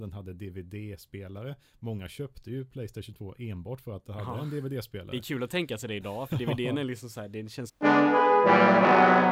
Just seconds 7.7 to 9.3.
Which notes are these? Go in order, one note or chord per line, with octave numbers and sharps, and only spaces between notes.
D3 G#3 B3 D4
G#4 B4
A#2 E3 F#3 G3
G#1 C3 F#3 G#3 B3 F#4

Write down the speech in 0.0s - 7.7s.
Den hade DVD-spelare. Många köpte ju Playstation 2 enbart för att det hade Ja. en Det DVD-spelare. är kul att tänka sig det idag, för DVDn är liksom så här, den känns